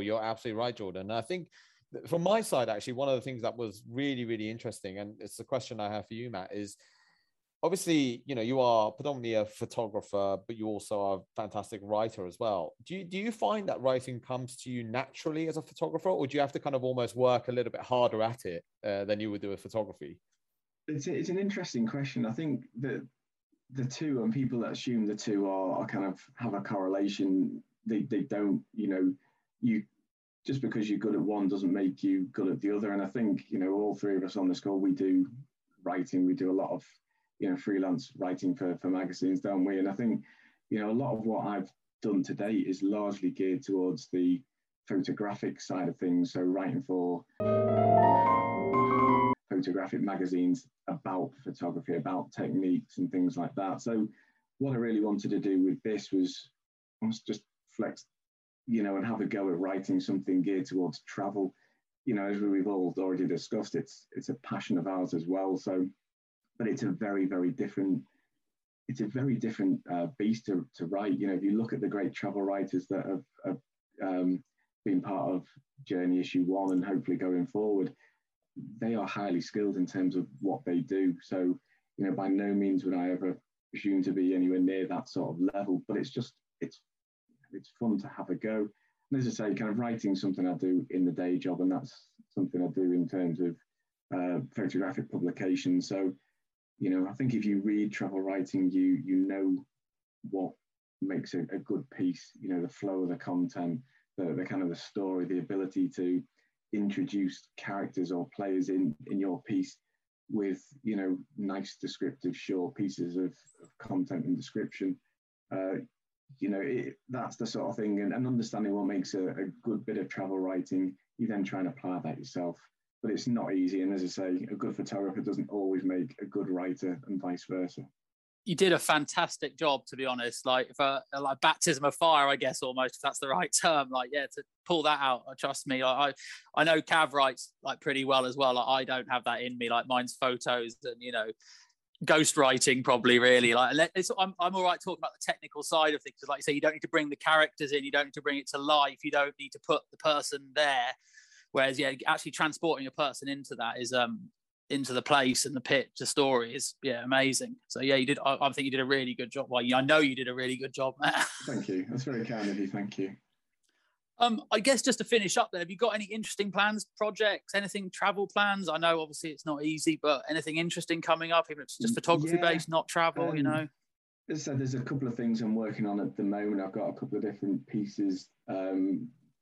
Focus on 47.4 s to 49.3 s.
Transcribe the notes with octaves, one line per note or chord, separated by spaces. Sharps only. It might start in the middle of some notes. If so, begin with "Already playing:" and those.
Already playing: A2 G3 D#5
A#3
A2 E5
F5
F3 E5
A5
C#4 A#5
A#3
C6
A#2
G3
B2 C6
C4 C#6
C6
B2 B5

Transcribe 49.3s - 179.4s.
photographic magazines about photography, about techniques and things like that. So what I really wanted to do with this was, was just flex, you know, and have a go at writing something geared towards travel. You know, as we've all already discussed, it's it's a passion of ours as well. So, but it's a very very different it's a very different uh, beast to, to write. You know, if you look at the great travel writers that have, have um, been part of Journey Issue One and hopefully going forward, they are highly skilled in terms of what they do. So, you know, by no means would I ever presume to be anywhere near that sort of level, but it's just it's it's fun to have a go. And as I say, kind of writing something I do in the day job, and that's something I do in terms of uh, photographic publication. So, you know, I think if you read travel writing, you you know what makes a, a good piece. You know, the flow of the content, the, the kind of the story, the ability to introduce characters or players in in your piece with you know nice descriptive short pieces of, of content and description uh, you know it, that's the sort of thing and, and understanding what makes a, a, good bit of travel writing you then try and apply that yourself but it's not easy and as i say a good photographer doesn't always make a good writer and vice versa you did a fantastic job, to be honest. Like, for like baptism of fire, I guess almost if that's the right term. Like, yeah, to pull that out, uh, trust me. Like, I I know Kav writes like pretty well as well. Like, I don't have that in me. Like, mine's photos and you know, ghost writing probably really. Like, I'm I'm all right talking about the technical side of things. because Like you say, you don't need to bring the characters in. You don't need to bring it to life. You don't need to put the person there. Whereas, yeah, actually transporting a person into that is um into the place and the pitch, the story is yeah amazing. So yeah, you did. I, I think you did a really good job. Well, I know you did a really good job. thank you. That's very kind of you. Thank you. Um, I guess just to finish up there, have you got any interesting plans, projects, anything travel plans? I know obviously it's not easy, but anything interesting coming up, even if it's just photography yeah, based, not travel, um, you know? I there's a couple of things I'm working on at the moment. I've got a couple of different pieces um,